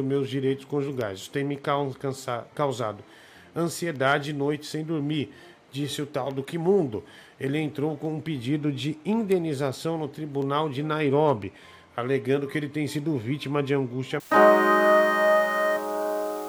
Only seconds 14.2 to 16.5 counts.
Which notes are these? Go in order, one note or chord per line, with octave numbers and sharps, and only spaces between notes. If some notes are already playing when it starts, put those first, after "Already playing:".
F#3 G#3 D#4 D#5